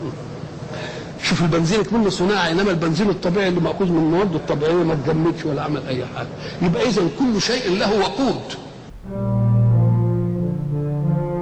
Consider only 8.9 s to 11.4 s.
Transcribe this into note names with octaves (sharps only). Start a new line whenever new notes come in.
A#1 A#2 G3
F3
D3
D3
F3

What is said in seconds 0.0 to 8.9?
شوف البنزين منه صناعي إنما البنزين الطبيعي اللي مأخوذ من المواد الطبيعية ما اتجمدش ولا عمل أي حاجة. يبقى اذا كل شيء له وقود.